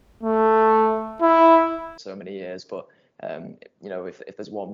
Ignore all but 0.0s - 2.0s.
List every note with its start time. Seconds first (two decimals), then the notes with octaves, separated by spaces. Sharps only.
0.23 A3
1.22 E4